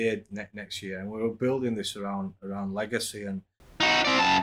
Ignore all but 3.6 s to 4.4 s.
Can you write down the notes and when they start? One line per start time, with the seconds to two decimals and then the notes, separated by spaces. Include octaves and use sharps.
3.80 D#4 F#4
4.05 C4 D5
4.19 F#2 A5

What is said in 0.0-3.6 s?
here ne- next year, and we were building this around around legacy and,